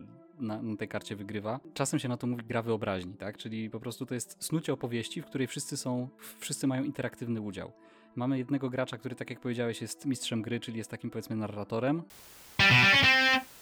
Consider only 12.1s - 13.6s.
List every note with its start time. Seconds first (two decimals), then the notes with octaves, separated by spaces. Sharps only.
12.60 G3
12.71 B2
12.82 G3
12.92 C#4
13.03 C4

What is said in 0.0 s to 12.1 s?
na, na, tej karcie wygrywa. Czasem się na to mówi gra wyobraźni, tak? Czyli po prostu to jest snucie opowieści, w której wszyscy są, wszyscy mają interaktywny udział. Mamy jednego gracza, który, tak jak powiedziałeś, jest mistrzem gry, czyli jest takim powiedzmy narratorem,